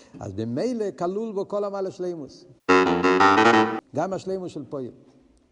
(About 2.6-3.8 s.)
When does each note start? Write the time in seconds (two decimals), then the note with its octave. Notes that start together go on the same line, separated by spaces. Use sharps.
2.69 F#2
2.85 F2
3.03 F#2
3.20 G2
3.37 A2
3.44 A#2
3.53 A2